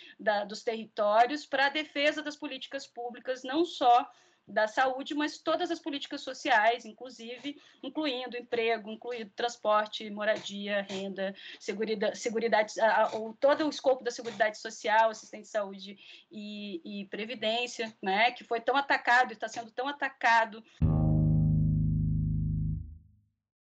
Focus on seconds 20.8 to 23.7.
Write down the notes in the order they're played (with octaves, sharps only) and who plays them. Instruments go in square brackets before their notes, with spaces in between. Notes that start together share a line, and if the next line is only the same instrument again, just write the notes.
[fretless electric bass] G#1 D#2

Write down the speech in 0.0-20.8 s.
da, dos territórios para a defesa das políticas públicas, não só da saúde, mas todas as políticas sociais, inclusive, incluindo emprego, incluindo transporte, moradia, renda, seguridade, ou todo o escopo da seguridade social, assistente de saúde e, e previdência, né, que foi tão atacado e está sendo tão atacado